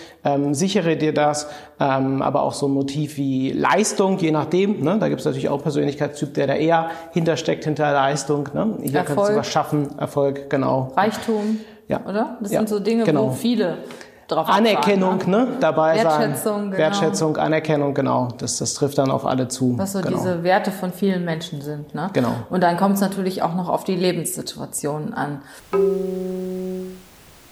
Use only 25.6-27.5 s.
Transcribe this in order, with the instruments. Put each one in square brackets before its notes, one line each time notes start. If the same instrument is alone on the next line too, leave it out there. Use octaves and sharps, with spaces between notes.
[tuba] F#3 [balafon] G4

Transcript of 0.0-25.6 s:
ähm, sichere dir das, ähm, aber auch so ein Motiv wie Leistung, je nachdem, ne? da gibt es natürlich auch Persönlichkeitstyp, der da eher hintersteckt hinter Leistung, ne? hier Erfolg. kannst du was schaffen, Erfolg, genau. Reichtum, ja. oder? Das ja. sind so Dinge, genau. wo viele drauf Anerkennung, abfahren, ne? dabei Wertschätzung, sein. Genau. Wertschätzung, Anerkennung, genau. Das, das trifft dann auf alle zu. Was so genau. diese Werte von vielen Menschen sind. Ne? Genau. Und dann kommt es natürlich auch noch auf die Lebenssituation an.